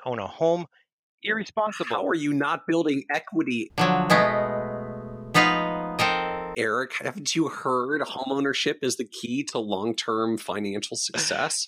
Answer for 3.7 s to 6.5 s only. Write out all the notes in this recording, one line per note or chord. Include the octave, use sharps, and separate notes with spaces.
D3 F3 F#3
B2 G#3 A3 B3
F3 B3 D#4 B4 F5
C4 A4 A#4 D#5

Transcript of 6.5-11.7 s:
Eric? Haven't you heard homeownership is the key to long term financial success?